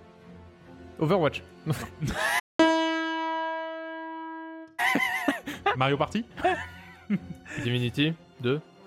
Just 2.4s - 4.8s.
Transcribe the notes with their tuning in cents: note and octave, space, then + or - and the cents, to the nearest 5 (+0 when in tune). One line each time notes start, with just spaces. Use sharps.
E4 -35